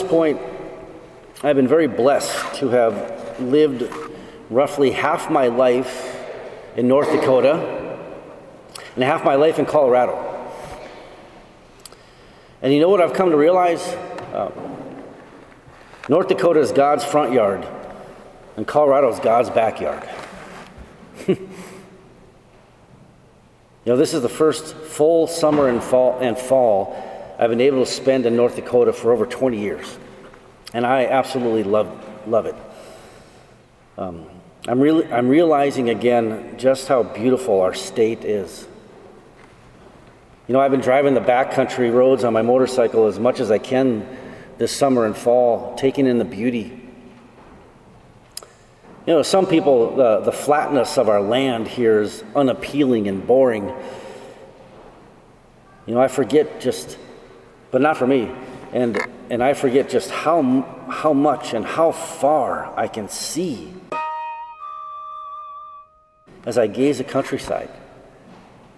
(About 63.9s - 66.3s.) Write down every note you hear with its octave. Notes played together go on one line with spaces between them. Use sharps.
D#5 A#5
D6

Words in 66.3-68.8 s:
as I gaze at countryside.